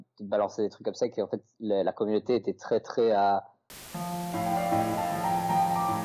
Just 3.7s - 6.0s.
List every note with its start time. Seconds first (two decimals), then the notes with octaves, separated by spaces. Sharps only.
3.94 F3
4.33 A2 F5
4.46 G5
4.56 D5 F5
4.71 A2 D#5 G5
4.97 F5 A5
5.11 F3
5.24 G5 A#5
5.49 F3 G5 A#5
5.75 A#5 D6
5.88 A2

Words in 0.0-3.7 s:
ils balançaient des trucs comme ça qui en fait la, communauté était très très à,